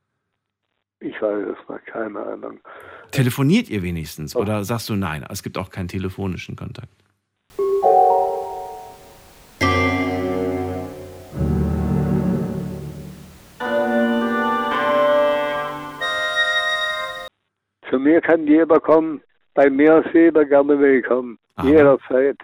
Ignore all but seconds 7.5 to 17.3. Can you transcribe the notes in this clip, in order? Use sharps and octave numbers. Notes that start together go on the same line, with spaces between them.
G4
A4 A#4 C#5 E5 F#5 G5
A#5
F#2 D3 C4 D6 B6 C7
D#2 A2 D3 D#3 F#3
A#2 B3 D4
G4
D3 C4 D5
C5 D#5 F5 A#6